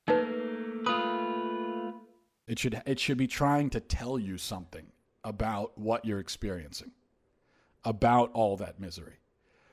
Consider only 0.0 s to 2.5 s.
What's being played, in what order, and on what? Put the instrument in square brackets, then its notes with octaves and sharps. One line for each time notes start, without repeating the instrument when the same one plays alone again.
[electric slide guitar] A3 A#3 A#4 [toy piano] D#4 B4
[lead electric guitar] F4 B4 [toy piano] D#6